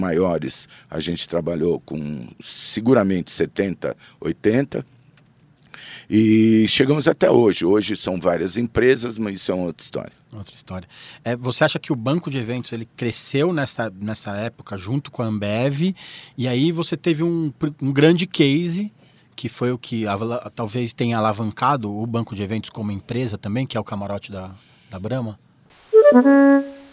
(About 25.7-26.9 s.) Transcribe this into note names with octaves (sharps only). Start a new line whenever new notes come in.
A4
D5
B3
C#4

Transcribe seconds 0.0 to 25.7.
maiores a gente trabalhou com seguramente 70, 80. E chegamos até hoje. Hoje são várias empresas, mas isso é uma outra história. Outra história. É, você acha que o banco de eventos ele cresceu nessa, nessa época junto com a Ambev e aí você teve um, um grande case que foi o que talvez tenha alavancado o banco de eventos como empresa também, que é o camarote da, da Brahma?